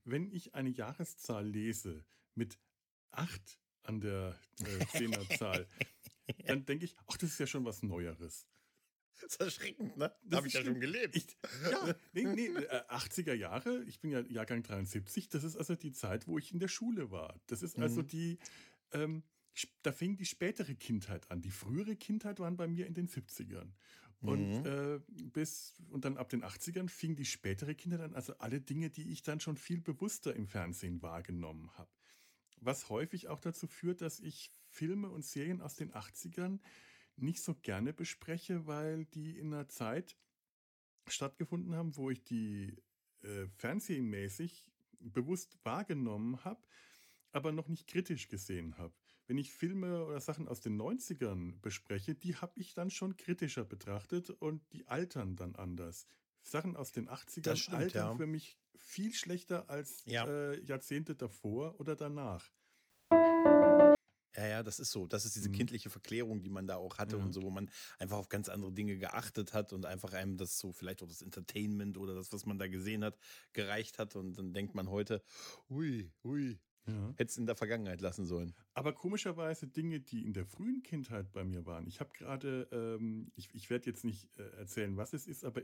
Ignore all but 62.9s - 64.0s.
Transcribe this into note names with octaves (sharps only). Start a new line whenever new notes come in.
E4
D4
D4
D4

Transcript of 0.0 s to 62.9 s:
Wenn ich eine Jahreszahl lese mit 8 an der äh, Zehnerzahl, dann denke ich, ach, das ist ja schon was Neueres. Das ist erschreckend, ne? Da habe ich ja schon gelebt. Ich, ja, nee, nee, 80er äh, Jahre, ich bin ja Jahrgang 73, das ist also die Zeit, wo ich in der Schule war. Das ist also mhm. die, ähm, da fing die spätere Kindheit an. Die frühere Kindheit waren bei mir in den 70ern. Und mhm. äh, bis und dann ab den 80ern fing die spätere Kindheit an, also alle Dinge, die ich dann schon viel bewusster im Fernsehen wahrgenommen habe. Was häufig auch dazu führt, dass ich Filme und Serien aus den 80ern nicht so gerne bespreche, weil die in einer Zeit stattgefunden haben, wo ich die äh, fernsehmäßig bewusst wahrgenommen habe, aber noch nicht kritisch gesehen habe wenn ich Filme oder Sachen aus den 90ern bespreche, die habe ich dann schon kritischer betrachtet und die altern dann anders. Sachen aus den 80ern stimmt, altern ja. für mich viel schlechter als ja. äh, Jahrzehnte davor oder danach.